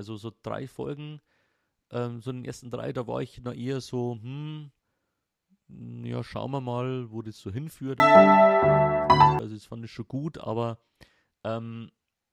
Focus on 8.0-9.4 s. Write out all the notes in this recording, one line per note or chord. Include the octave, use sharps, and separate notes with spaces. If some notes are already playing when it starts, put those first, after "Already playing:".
Already playing: D3 E5 A5
G3
D2
D2 B5
A5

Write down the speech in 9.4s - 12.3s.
Also das fand ich schon gut, aber ähm,